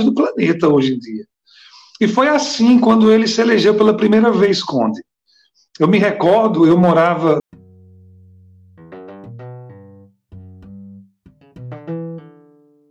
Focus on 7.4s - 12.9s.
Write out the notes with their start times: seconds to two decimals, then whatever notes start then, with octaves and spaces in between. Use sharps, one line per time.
7.53 F#2
8.77 E2
8.92 F#2
9.08 G2
9.24 A#2
9.39 B2
9.69 G2
10.32 F#2
10.62 G2
11.26 D3
11.41 C#3
11.56 B2
11.71 D3
11.87 E3
12.18 D3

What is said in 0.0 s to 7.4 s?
do planeta hoje em dia. E foi assim quando ele se elegeu pela primeira vez, Conde. Eu me recordo, eu morava